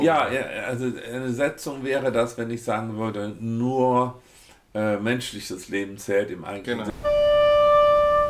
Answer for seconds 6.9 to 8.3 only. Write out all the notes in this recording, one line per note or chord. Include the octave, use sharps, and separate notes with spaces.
D5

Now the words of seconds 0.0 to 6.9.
Ja, also eine Setzung wäre das, wenn ich sagen würde, nur äh, menschliches Leben zählt im eigentlichen genau.